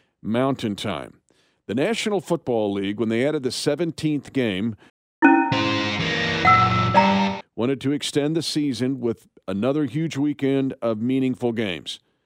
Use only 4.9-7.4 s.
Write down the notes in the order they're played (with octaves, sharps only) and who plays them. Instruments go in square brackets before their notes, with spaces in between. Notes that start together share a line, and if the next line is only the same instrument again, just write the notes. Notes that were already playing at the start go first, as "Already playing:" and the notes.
[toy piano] C#4 E4
[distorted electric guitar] G#3 C5
E3 A#3
[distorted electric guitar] F#2 A#2 [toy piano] F#5 E6
[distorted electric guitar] G2 [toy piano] D5 G5 A#5